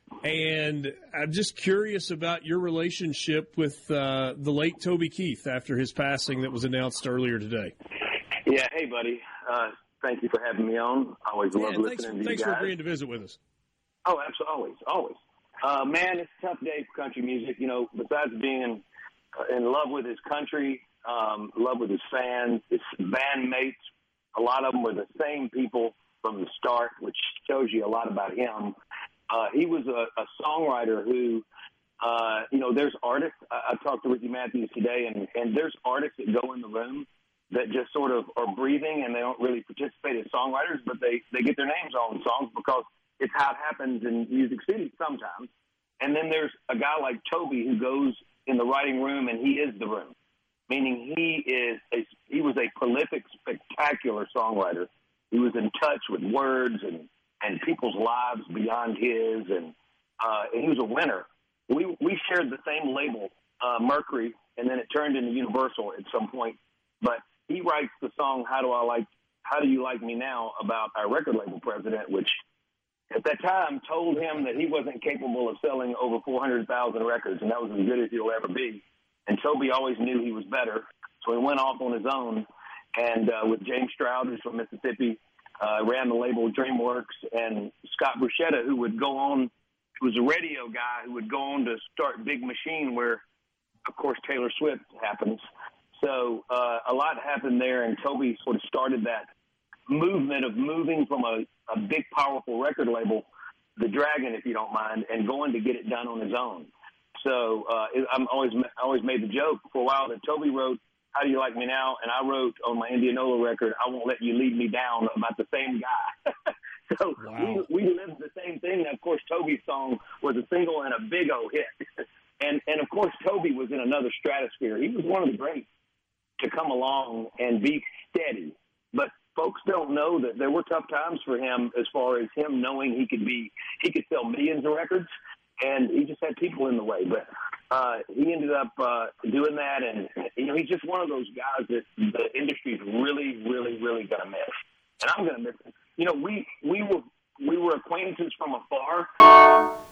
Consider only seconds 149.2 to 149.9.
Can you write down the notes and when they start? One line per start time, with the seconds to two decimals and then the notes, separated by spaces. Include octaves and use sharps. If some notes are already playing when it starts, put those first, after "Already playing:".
Already playing: A3 D#4 F#4 C#6